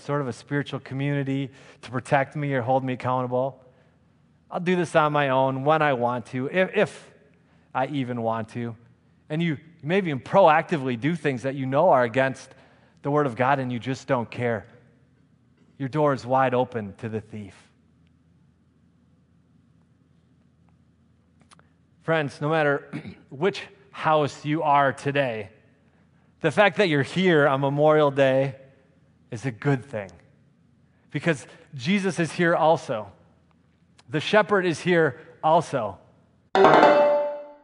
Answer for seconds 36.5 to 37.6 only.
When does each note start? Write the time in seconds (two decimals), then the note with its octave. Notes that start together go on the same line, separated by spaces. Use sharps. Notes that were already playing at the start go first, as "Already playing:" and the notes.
36.55 G3
36.64 D#3
36.74 F3
36.83 D4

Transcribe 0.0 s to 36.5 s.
sort of a spiritual community to protect me or hold me accountable. I'll do this on my own when I want to, if, if I even want to. And you, you maybe even proactively do things that you know are against the Word of God and you just don't care. Your door is wide open to the thief. Friends, no matter which house you are today, the fact that you're here on Memorial Day is a good thing because Jesus is here also. The shepherd is here also.